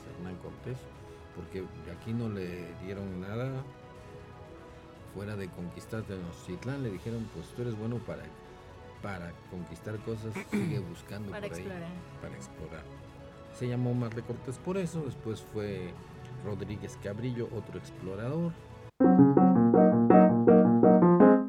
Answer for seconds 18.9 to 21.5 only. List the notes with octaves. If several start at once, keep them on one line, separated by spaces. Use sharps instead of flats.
F#3 C4
C#3
F#3 C4
A#2
F#3 A#3 D#4
A#2
F#3 A#3 D#4
A#2
F#3 A#3 D#4
A#2
F#3 A#3 D#4
F3
G#3 C4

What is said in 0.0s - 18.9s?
Hernán Cortés, porque aquí no le dieron nada fuera de conquistar Tenochtitlán, le dijeron pues tú eres bueno para, para conquistar cosas, sigue buscando Para por ahí explorar. para explorar. Se llamó Mar de Cortés por eso, después fue Rodríguez Cabrillo, otro explorador,